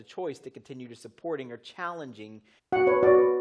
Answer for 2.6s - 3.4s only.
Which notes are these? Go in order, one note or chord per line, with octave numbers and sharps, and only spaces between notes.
F#4 F#5
B4 C#5
F#4 D5
B4